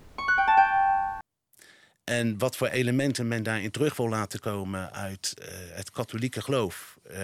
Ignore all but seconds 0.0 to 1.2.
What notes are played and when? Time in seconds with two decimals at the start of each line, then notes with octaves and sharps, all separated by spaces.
0.18 C#6
0.28 F#6
0.38 G5
0.48 A5
0.57 G5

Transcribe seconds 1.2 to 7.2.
En wat voor elementen men daarin terug wil laten komen uit eh, het katholieke geloof.